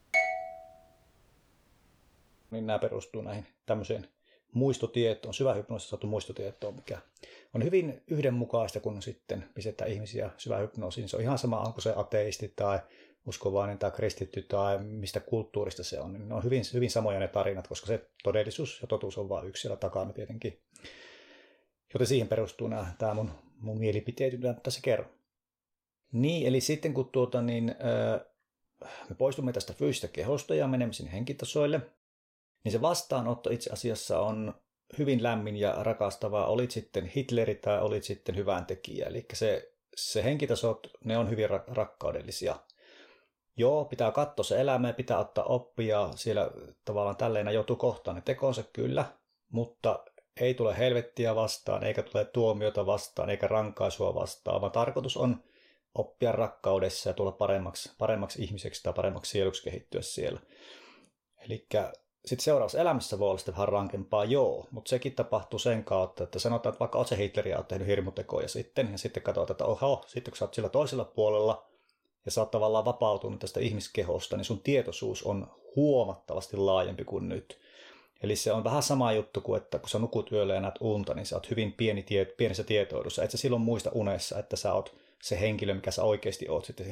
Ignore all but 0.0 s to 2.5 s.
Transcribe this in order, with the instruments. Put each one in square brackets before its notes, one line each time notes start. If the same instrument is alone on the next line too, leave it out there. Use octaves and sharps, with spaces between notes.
[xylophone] E5 F#5 C#7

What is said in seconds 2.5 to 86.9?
niin nämä perustuu näihin tämmöiseen muistotietoon, syvähypnoosista saatu muistotietoon, mikä on hyvin yhdenmukaista, kun sitten pistetään ihmisiä syvähypnoosiin. Se on ihan sama, onko se ateisti tai uskovainen tai kristitty tai mistä kulttuurista se on. Ne on hyvin, hyvin samoja ne tarinat, koska se todellisuus ja totuus on vain yksi siellä takana tietenkin. Joten siihen perustuu nämä, tämä mun, mun mielipiteet, mitä tässä kerron. Niin, eli sitten kun tuota, niin, me poistumme tästä fyysistä kehosta ja menemme sinne henkitasoille, niin se vastaanotto itse asiassa on hyvin lämmin ja rakastava, olit sitten Hitleri tai olit sitten hyvän tekijä. Eli se, se henkitasot, ne on hyvin rakkaudellisia. Joo, pitää katsoa se elämä pitää ottaa oppia. Siellä tavallaan tälleen joutuu kohtaan ne tekonsa kyllä, mutta ei tule helvettiä vastaan, eikä tule tuomiota vastaan, eikä rankaisua vastaan, vaan tarkoitus on oppia rakkaudessa ja tulla paremmaksi, paremmaksi ihmiseksi tai paremmaksi sieluksi kehittyä siellä. Eli sitten seuraavassa elämässä voi olla sitten vähän rankempaa, joo, mutta sekin tapahtuu sen kautta, että sanotaan, että vaikka oot se Hitleri ja oot tehnyt hirmutekoja sitten, ja sitten katsotaan, että oho, sitten kun sä oot sillä toisella puolella, ja sä oot tavallaan vapautunut tästä ihmiskehosta, niin sun tietoisuus on huomattavasti laajempi kuin nyt. Eli se on vähän sama juttu kuin, että kun sä nukut yöllä ja näet unta, niin sä oot hyvin pieni tie, pienessä tietoidussa. Et sä silloin muista unessa, että sä oot se henkilö, mikä sä oikeasti oot sitten